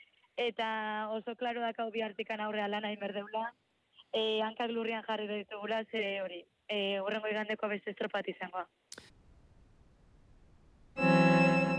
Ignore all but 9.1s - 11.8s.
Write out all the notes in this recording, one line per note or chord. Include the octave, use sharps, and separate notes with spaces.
E3 F#3 C4 C#4 E6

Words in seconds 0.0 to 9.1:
eta oso klaro dakau bihartikan aurrea lana inberdeula, e, hankak lurrian jarri ditugula, ze hori, e, horrengo igandeko beste estropat izangoa.